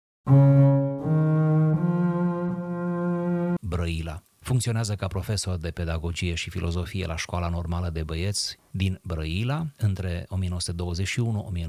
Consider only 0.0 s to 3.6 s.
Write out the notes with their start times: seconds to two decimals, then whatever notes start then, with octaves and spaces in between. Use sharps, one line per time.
0.27 C#3
1.02 D#3
1.78 F3
2.54 F3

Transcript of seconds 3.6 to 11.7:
Brăila. Funcționează ca profesor de pedagogie și filozofie la Școala Normală de Băieți din Brăila între 1921-1931.